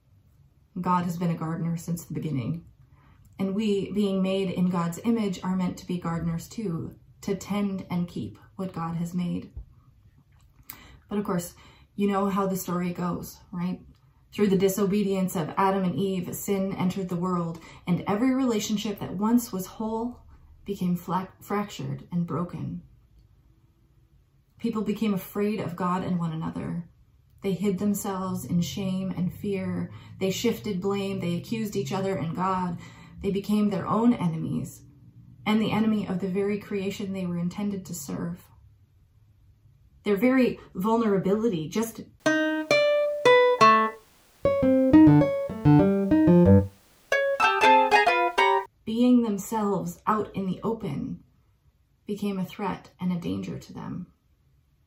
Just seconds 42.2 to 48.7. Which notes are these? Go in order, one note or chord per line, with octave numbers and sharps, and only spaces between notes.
D#4
D5
B4
A3
C#5
C4
D#4
D3
C#5
A3
D3
G3
D#4
F3
G2
C#5
G4 A5 D#6 E6
C4 E4 G#4 A5
G#4 G#5 A#5
F4 B4
G4 C#5 A#5 B5